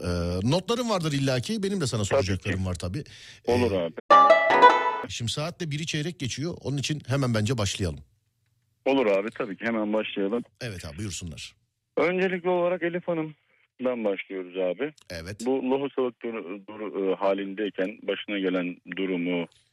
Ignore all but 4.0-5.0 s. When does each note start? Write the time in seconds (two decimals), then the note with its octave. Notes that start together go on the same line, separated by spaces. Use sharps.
4.10 C#3 G#3 D5
4.30 E5
4.50 C#3 F#3 B3
4.62 B4
4.69 A4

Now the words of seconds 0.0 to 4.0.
Ee, notlarım vardır illaki benim de sana soracaklarım var tabii. Olur Ee, abi.